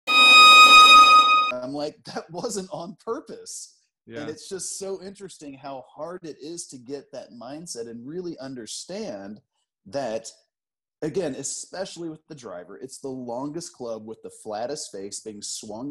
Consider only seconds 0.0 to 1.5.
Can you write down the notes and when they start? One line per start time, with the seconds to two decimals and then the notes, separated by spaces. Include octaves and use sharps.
0.12 D#6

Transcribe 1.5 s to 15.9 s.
I'm like, that wasn't on purpose. Yeah. And it's just so interesting how hard it is to get that mindset and really understand that, again, especially with the driver, it's the longest club with the flattest face being swung